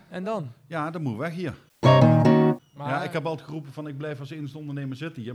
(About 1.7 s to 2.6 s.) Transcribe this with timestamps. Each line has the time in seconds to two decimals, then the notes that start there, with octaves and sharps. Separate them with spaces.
1.83 G2 C3 G3 C#5 D#5 A#5
2.01 A#2 D#3
2.25 D#3 A#3 C#4 F#4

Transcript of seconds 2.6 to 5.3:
Maar, Ja, ik heb altijd geroepen van ik blijf als enige ondernemer zitten hier.